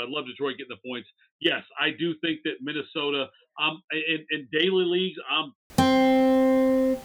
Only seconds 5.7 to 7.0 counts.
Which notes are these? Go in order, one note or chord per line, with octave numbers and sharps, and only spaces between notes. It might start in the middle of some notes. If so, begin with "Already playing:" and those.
C4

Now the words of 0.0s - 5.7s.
I love Detroit getting the points. Yes, I do think that Minnesota, um, in, in daily leagues, I'm